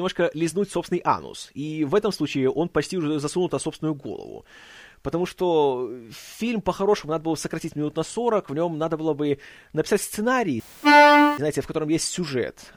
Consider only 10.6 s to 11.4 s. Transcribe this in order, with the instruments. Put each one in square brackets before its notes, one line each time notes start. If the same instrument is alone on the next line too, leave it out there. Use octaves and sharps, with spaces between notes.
[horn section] D4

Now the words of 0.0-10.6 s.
немножко лизнуть собственный анус, и в этом случае он почти уже засунул туда собственную голову. Потому что фильм, по-хорошему, надо было сократить минут на 40, в нем надо было бы написать сценарий,